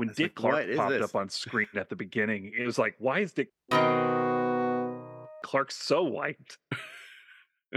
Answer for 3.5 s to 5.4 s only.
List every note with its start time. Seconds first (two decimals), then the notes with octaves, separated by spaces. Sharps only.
3.71 B2 D#3 B3 C4 F#4 D#5 A#5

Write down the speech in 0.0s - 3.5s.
when Dick like, Clark popped this? up on screen at the beginning, it was like, why is Dick